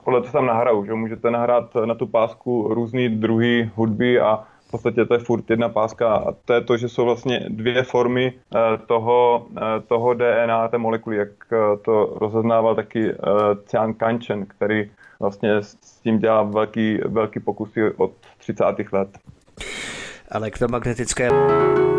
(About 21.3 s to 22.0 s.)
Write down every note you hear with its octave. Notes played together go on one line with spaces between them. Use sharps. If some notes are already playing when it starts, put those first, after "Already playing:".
Already playing: E2 C#3 E3 B3 G#4
E4
F#4
F#4